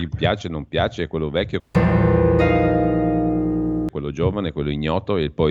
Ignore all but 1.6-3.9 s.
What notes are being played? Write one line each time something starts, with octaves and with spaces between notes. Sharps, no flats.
A#1 E2 G3
D#4 D#5 F5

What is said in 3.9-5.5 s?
quello giovane, quello ignoto, e poi